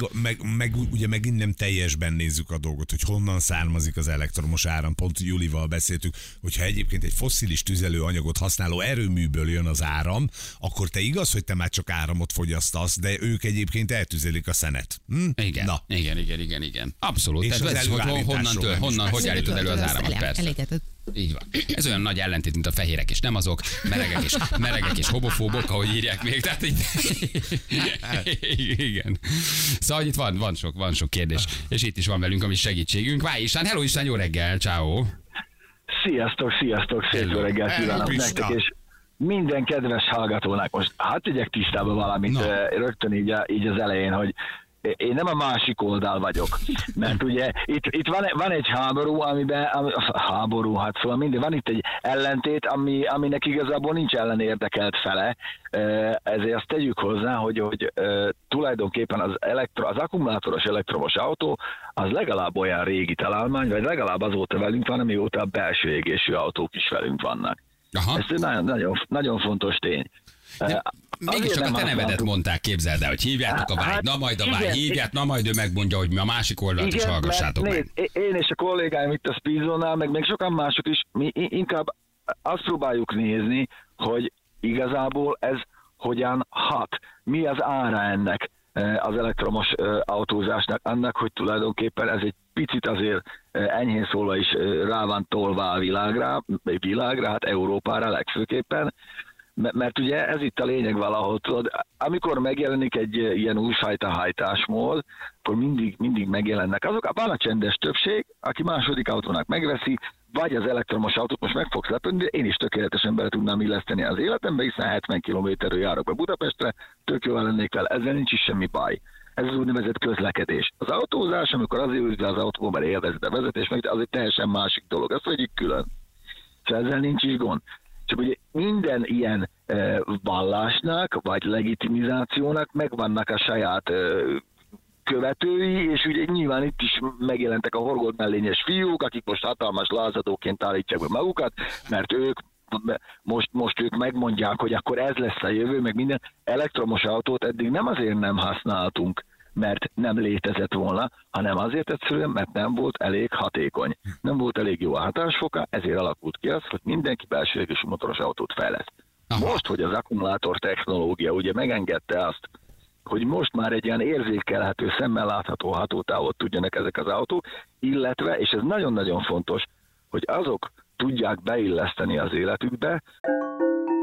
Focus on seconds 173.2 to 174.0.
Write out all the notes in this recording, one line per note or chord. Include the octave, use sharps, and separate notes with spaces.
D4 C5 E5
C#6
E4 C5
E4 A#5